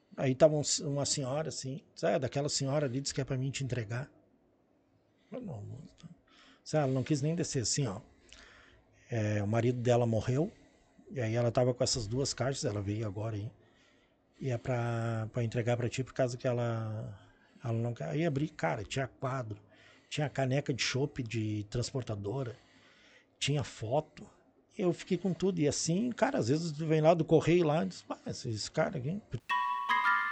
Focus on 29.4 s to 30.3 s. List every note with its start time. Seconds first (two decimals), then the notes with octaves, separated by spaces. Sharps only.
29.49 B5 C#6 A#6 E7
29.89 B5 C6 D#6 G#6 A#6 C7
30.04 D6 F6 A6 A#6